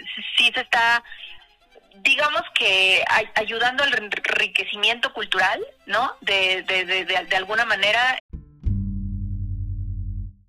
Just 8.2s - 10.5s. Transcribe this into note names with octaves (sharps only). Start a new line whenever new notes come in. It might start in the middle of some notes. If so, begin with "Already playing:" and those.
D3
F1 G2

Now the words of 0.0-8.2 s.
sí se está digamos que ayudando al enriquecimiento cultural, ¿no? De, de, de, de, alguna manera,